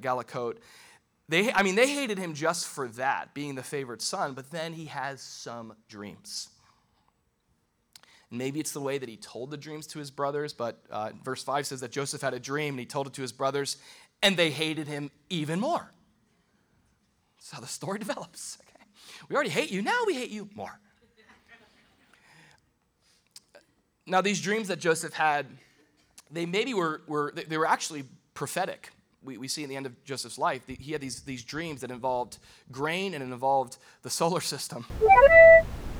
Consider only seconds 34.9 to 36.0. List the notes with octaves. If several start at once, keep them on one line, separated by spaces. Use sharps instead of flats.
A4
G5
B4
C#5
E5